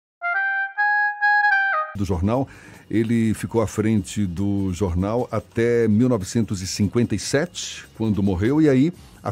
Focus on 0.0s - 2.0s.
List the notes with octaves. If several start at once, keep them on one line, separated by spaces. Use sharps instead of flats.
F5
G5
G#5
G#5
G#5
G5
D#5